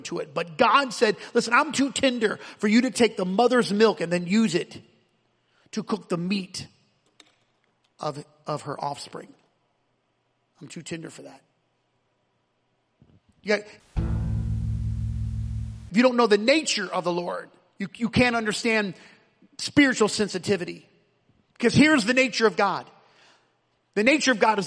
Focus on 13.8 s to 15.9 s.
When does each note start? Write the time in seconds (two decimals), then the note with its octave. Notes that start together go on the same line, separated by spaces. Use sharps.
13.97 G#1 C#2 A2 E3